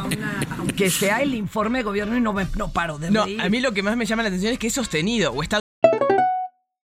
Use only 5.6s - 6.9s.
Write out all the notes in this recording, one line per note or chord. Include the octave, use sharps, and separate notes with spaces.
E5
A4
C#5
G4
F#5